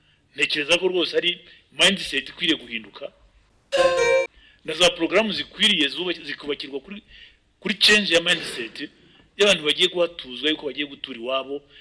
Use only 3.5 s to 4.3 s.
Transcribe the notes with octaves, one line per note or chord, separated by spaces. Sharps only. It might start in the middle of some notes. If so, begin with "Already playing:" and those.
C#5
F4 C5
A#4